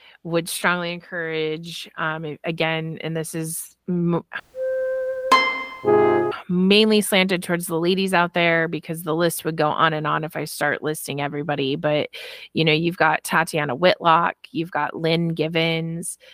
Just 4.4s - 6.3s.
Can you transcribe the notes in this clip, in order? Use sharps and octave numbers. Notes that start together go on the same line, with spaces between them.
C5
C6
G#2 C3 F4 G#4